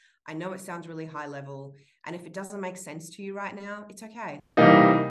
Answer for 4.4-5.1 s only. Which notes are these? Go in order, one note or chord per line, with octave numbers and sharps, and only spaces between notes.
C3 E3 G3 A#3 D#4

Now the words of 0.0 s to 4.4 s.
I know it sounds really high level. And if it doesn't make sense to you right now, it's okay.